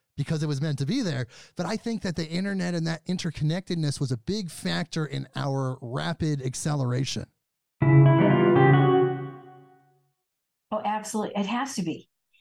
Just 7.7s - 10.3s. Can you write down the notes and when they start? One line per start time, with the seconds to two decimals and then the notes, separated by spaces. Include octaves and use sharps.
7.82 C#3 E4
8.06 E4
8.18 E3 G3 B3 D#4
8.30 F4
8.55 C#3 G4
8.73 F#4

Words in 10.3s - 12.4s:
Oh, absolutely. It has to be.